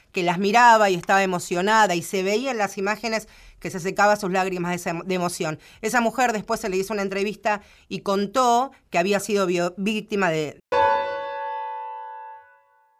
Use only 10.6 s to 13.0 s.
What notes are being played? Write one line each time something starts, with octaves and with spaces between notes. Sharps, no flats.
B4 C#5 A5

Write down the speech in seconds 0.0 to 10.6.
que las miraba y estaba emocionada y se veía en las imágenes que se secaba sus lágrimas de, emoción. Esa mujer después se le hizo una entrevista y contó que había sido víctima de,